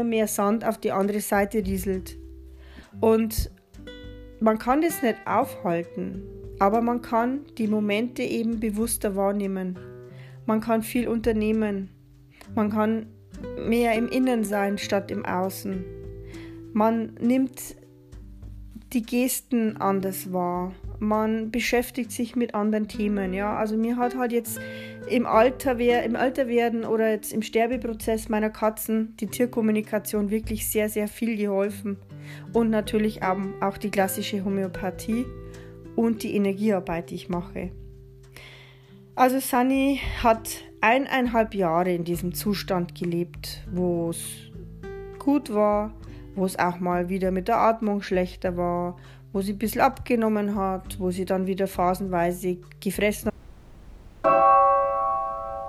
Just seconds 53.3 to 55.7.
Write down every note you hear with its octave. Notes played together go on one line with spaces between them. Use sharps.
C#5 E5 G5